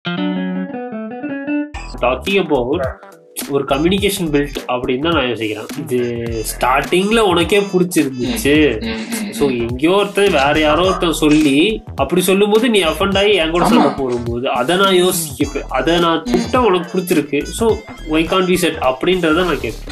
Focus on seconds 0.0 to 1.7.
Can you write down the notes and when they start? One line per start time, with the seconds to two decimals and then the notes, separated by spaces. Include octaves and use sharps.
0.06 F3
0.18 F#3 D4
0.36 C#4
0.55 C#4
0.69 C#4
0.74 B3
0.92 A3
1.11 B3
1.23 D4
1.30 C#4
1.47 D4